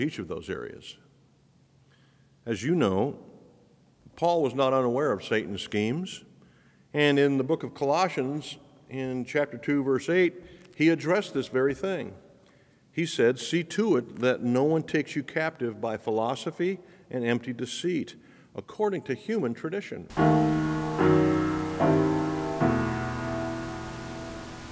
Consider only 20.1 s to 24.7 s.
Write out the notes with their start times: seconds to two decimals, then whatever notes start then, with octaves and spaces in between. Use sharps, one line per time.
20.17 D#2 D#3 A3
20.98 F#2 D#3 F#3
21.80 G2 D#3 G3 C4 E4
22.60 E2 B2 A3 E4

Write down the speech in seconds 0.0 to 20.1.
each of those areas. As you know, Paul was not unaware of Satan's schemes. And in the book of Colossians, in chapter 2, verse 8, he addressed this very thing. He said, See to it that no one takes you captive by philosophy and empty deceit, according to human tradition.